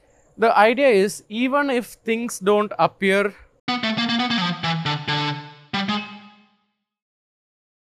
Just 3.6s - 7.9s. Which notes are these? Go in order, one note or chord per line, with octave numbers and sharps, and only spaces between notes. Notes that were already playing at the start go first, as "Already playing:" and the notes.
B3
A3
A#3
A#3
B3
A#3
F#3
F3
E3
D3
D3
G3
G#3